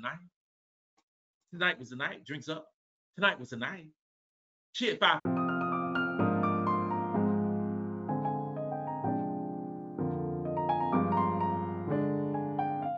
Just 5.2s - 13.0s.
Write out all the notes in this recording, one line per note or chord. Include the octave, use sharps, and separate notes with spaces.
C3 F3 C4
D#6
F6
D#6
D6
F6
G#2 F3 A#3 D4 D#6
D6
C6
A#5
G#2 F3 G#3 C4
D3 G#3 C4 G#5
G#5
D#5
G5
A#5
C3 F3 G#3 D4 G5
F2 D3 F3 A#3
D#5
A#5
G#5
A#5
G2 F3 G#3 D6
A#5
C6
A#5
D3 G#3 D4
G#5
G5
F5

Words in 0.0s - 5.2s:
night. Tonight was the night. Drinks up. Tonight was the night. She hit five